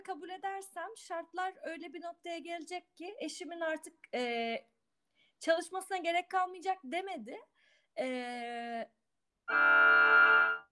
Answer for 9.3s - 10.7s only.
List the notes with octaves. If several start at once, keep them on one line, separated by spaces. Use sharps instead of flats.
D3 A3 D4 E4 G5 F6